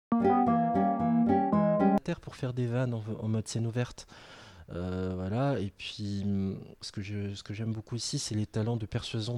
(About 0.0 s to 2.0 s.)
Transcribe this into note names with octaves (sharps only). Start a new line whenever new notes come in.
A#3
G3 C#4 G4
B3
E3 A#3
G3 C#4 G4
E3
G3 C#4 G4
E3 G#3
G3 C#4 G4